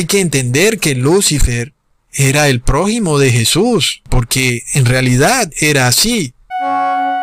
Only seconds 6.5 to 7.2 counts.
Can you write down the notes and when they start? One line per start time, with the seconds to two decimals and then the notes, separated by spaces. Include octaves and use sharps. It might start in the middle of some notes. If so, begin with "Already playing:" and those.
Already playing: F#5
6.61 C#4